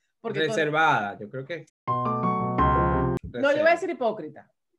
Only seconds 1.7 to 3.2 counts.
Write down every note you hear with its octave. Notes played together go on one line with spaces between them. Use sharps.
B2 C6
A3 D6
F#3 C#6
B2
C#2 C6
F3
C3